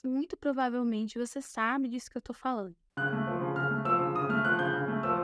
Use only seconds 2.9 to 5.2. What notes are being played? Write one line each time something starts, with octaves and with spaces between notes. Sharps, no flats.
C#3 F#6
A3
F3
C#3
C#3 F6
A3
F3 E6
C#3
C#3 D#6
A3 F6
F3 F#6
C#3 G6
C#3
A3
F3 E6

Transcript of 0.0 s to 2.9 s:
Muito provavelmente você sabe disso que eu tô falando.